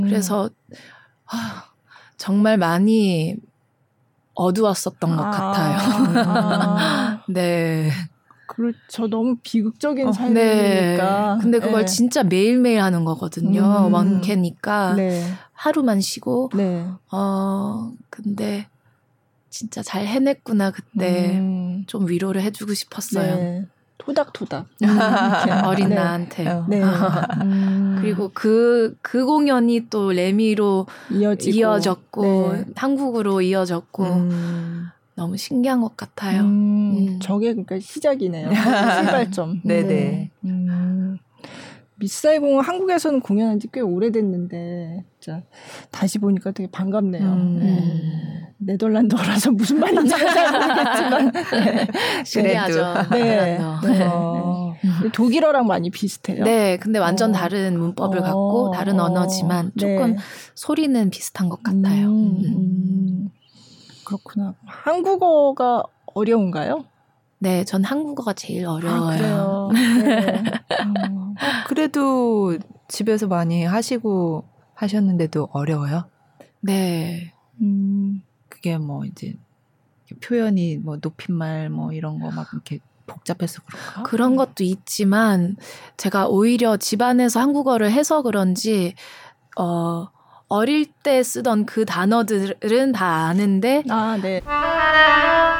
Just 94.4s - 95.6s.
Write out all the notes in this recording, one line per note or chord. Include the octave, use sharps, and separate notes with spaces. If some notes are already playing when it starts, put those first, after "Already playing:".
D4
E4
D#4
D#4
D4
E4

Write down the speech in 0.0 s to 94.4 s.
그래서 아, 정말 많이 어두웠었던 것 아, 같아요. 아, 네. 그렇죠. 너무 비극적인 네. 삶이니까. 근데 그걸 네. 진짜 매일매일 하는 거거든요. 음. 원캐니까. 네. 하루만 쉬고 네. 어 근데 진짜 잘 해냈구나 그때 음, 좀 위로를 해주고 싶었어요 네. 토닥토닥. 어린 네. 나한테 어. 네. 음, 그리고 그그 공연이 또 레미로 이어지고. 이어졌고 네. 한국으로 이어졌고 음, 너무 신기한 것 같아요. 음, 음. 저게 그러니까 시작이네요. 출발점. 네네. 네. 음. 미사이공은 한국에서는 공연한 지 꽤 오래됐는데 진짜 다시 보니까 되게 반갑네요. 음. 네. 네덜란드어라서 무슨 말인지 잘 모르겠지만 네. 신기하죠. 네. 네. 어. 독일어랑 많이 비슷해요. 네, 근데 완전 어. 다른 문법을 어. 갖고 다른 어. 언어지만 조금 네. 소리는 비슷한 것 같아요. 음, 음. 음. 그렇구나. 한국어가 어려운가요? 네, 전 한국어가 제일 어려워요. 아, 그래요. 네. 어. 그래도 집에서 많이 하시고 하셨는데도 어려워요? 네. 음. 그게 뭐 이제 표현이 뭐 높임말 뭐 이런 거 막 이렇게 복잡해서 그런가? 그런 것도 있지만 제가 오히려 집안에서 한국어를 해서 그런지 어 어릴 때 쓰던 그 단어들은 다 아는데 아, 네.